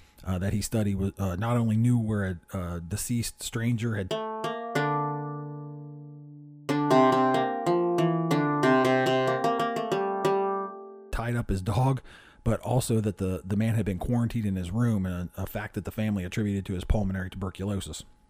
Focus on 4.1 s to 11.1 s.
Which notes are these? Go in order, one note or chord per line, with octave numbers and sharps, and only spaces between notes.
A3
A#3
D3 D4
D3 D4
C3 C4
C3 C4
A#3
F3
E3
D3 D4
C3 C4
C3 C4
C3 C4
A#3
A#3
A#3
A3
G3
G3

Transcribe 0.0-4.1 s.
uh, that he studied was uh, not only knew where a, a deceased stranger had